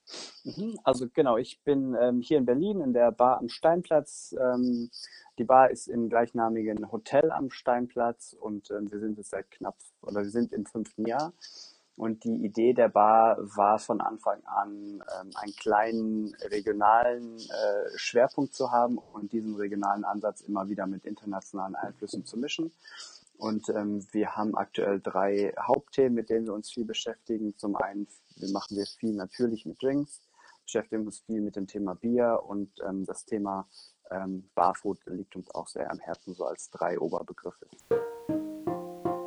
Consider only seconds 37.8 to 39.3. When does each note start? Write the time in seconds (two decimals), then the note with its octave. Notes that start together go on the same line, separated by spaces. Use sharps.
37.91 A#4
38.29 D#4
38.67 F4
39.05 F4